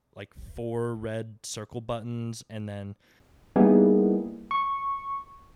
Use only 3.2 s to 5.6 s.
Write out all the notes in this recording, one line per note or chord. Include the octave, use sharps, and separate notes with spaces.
G3 A#3 B3 D#4 E4 G#4
C#6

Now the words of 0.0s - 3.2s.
like four red circle buttons and then